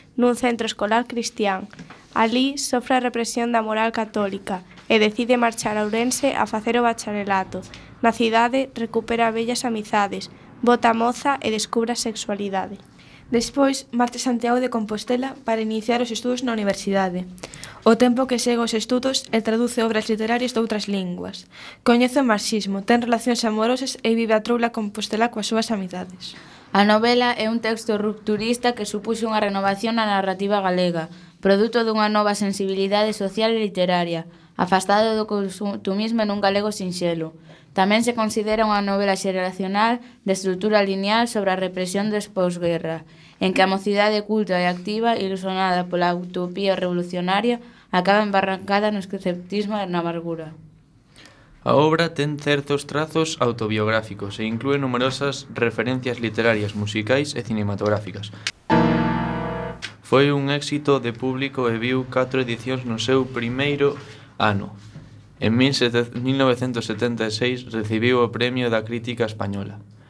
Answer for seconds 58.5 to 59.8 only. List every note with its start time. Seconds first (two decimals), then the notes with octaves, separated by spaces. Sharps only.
58.70 B1 E3 A#3 D#4 E4 A5